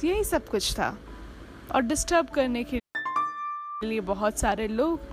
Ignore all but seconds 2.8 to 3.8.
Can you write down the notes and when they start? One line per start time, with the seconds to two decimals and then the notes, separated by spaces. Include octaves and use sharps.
2.95 A6
3.05 C6
3.16 D6